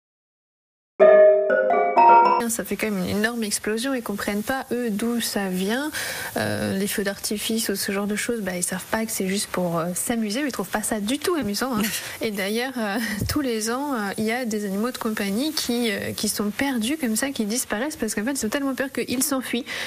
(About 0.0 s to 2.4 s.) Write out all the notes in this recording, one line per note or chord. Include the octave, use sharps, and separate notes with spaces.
G4 A4 D#5 E5
C5
G#4 F5
F4 F5 A#5
G#4 B4
B5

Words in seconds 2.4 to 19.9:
Hein. Ça fait quand même une énorme explosion. Ils comprennent pas, eux, d'où ça vient. Euh, les feux d'artifice ou ce genre de choses, ben, ils savent pas que c'est juste pour s'amuser. Ils trouvent pas ça du tout amusant. Hein. Et d'ailleurs, tous les ans, il y a des animaux de compagnie qui, qui sont perdus comme ça, qui disparaissent parce qu'en fait, ils ont tellement peur qu'ils s'enfuient.